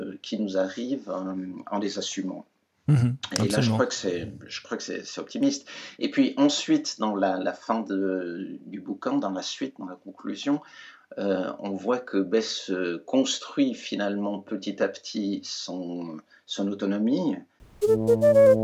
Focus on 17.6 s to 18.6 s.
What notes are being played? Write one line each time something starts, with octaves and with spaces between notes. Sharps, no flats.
G#4
A2 A4
A#4
D5
C#5
C5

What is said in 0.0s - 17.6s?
qui nous arrivent en, les assumant. Mhm, et là, je crois que c'est, je crois que c'est, optimiste. Et puis ensuite, dans la, la fin de, du bouquin, dans la suite, dans la conclusion, euh, on voit que Bess construit finalement petit à petit son, son autonomie.